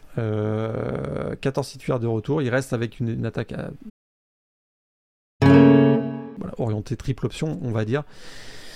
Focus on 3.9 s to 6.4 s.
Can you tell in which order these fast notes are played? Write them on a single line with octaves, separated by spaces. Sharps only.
C#3 C#4 A3 A#3